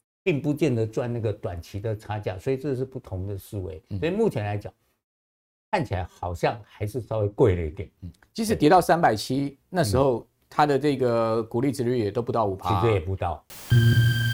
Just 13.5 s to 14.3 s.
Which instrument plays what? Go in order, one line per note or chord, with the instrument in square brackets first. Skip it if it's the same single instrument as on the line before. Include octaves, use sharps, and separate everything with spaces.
[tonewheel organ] A#2 G6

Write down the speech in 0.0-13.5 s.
并不见得赚那个短期的差价，所以这是不同的思维。所以目前来讲，看起来好像还是稍微贵了一点。嗯，即使跌到三百七，那时候它的这个股利值率也都不到五趴，其实也不到。